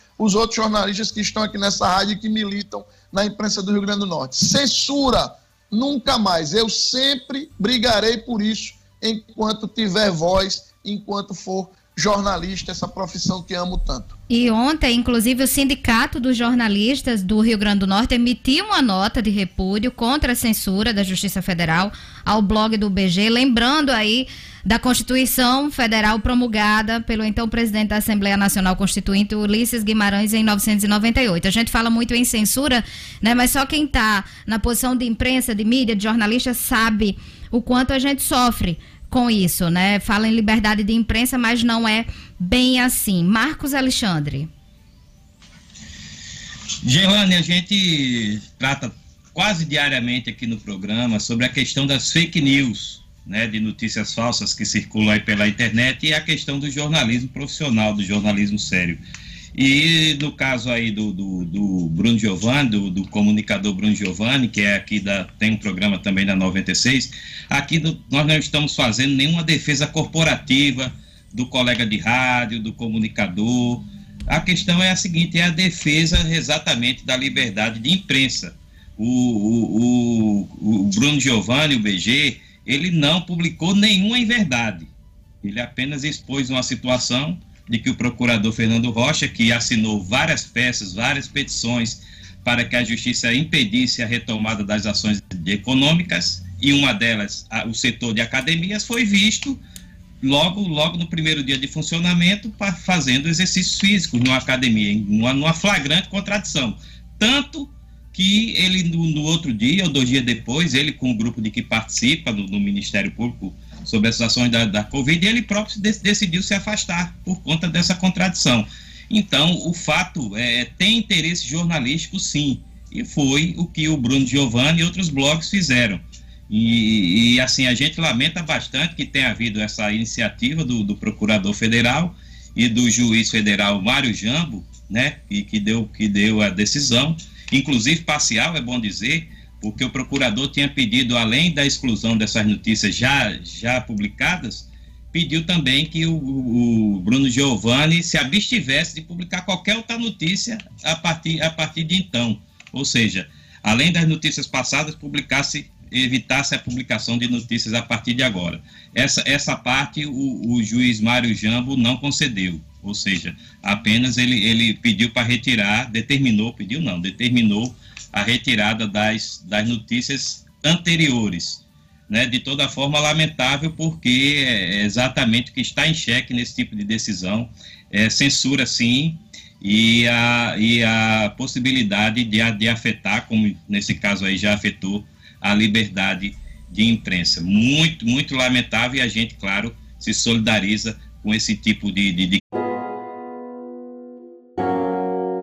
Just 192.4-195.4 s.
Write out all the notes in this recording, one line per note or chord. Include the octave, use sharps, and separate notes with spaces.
B3 F4 G#4 B4 D#5
F#3 A#3 C#4 F#4